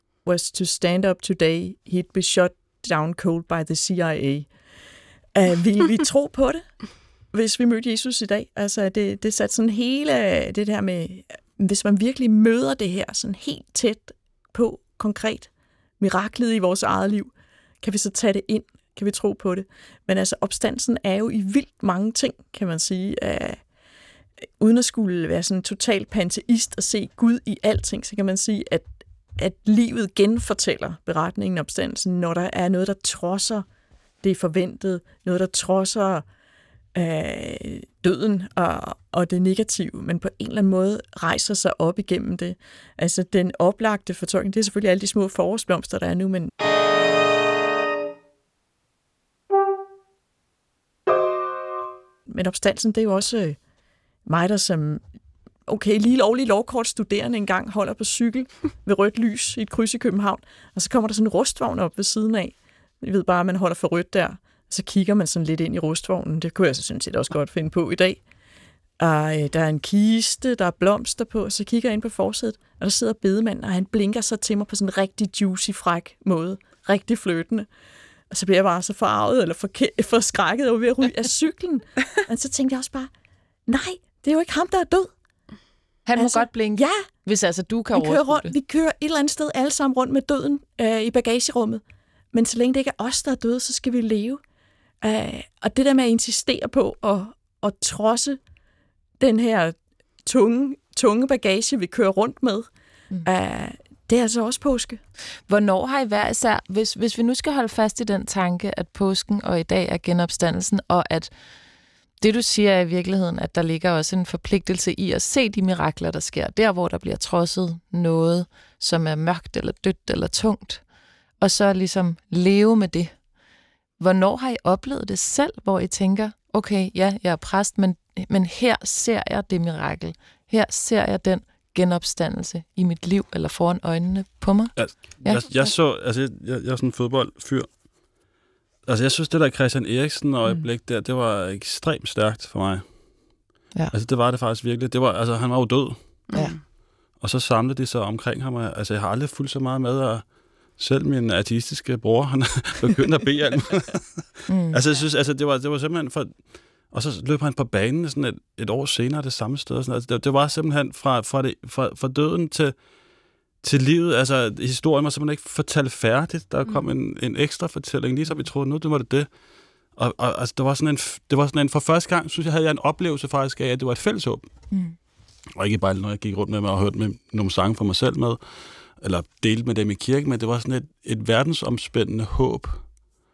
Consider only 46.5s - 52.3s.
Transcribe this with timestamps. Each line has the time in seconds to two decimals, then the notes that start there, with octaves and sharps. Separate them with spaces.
46.61 D3 A3 D4 G#4 D#5 A#5 D#6
49.52 G4
51.07 F#4 C5 D#5 C6 D6